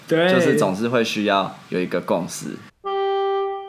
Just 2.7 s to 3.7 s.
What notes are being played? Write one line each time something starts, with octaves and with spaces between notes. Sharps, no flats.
G4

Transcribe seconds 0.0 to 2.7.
对，就是总是会需要有一个共识。